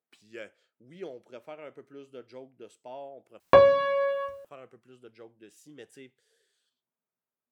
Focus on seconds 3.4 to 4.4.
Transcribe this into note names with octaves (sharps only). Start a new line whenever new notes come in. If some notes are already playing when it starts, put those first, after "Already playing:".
C#5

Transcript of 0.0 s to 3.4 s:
Puis euh, oui, on pourrait faire un peu plus de jokes de sport, on pourrait